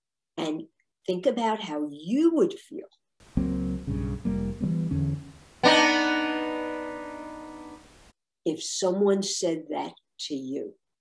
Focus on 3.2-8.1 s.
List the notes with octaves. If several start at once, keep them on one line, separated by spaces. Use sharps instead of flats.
C#2 F#3 A#3 C4
B1 G2 C#3
F1 G3 A#3
E3 F#3 G3 B3
E2 D3 C#4
B3 D4 D#4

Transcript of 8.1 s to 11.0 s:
if someone said that to you.